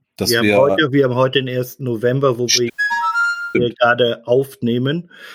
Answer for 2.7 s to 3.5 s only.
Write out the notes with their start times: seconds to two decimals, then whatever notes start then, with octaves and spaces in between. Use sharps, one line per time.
2.79 G#6
2.90 A#5
3.02 E6
3.13 F6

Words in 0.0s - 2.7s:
Das wir, haben heute, wir haben heute den 1. November, wo stimmt.